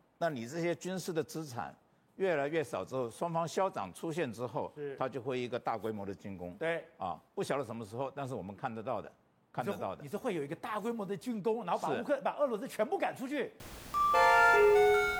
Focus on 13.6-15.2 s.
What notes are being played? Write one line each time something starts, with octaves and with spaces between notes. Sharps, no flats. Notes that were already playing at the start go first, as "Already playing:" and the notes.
D6
A#4 C5 F5 A5
G#4
F#5
F6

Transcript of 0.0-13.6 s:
那你这些军事的资产。越来越少之后，双方消长出现之后，他就会一个大规模的进攻。对，啊，不晓得什么时候，但是我们看得到的，看得到的。你是会有一个大规模的进攻，然后把乌克把俄罗斯全部赶出去？